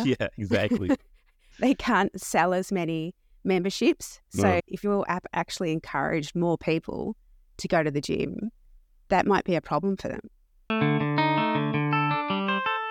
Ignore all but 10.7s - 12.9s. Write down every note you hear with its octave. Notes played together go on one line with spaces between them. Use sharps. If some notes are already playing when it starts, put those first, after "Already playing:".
Already playing: A3
D3
D3
D#4
A3
D3
D3
A4
D4
G3
C5
A4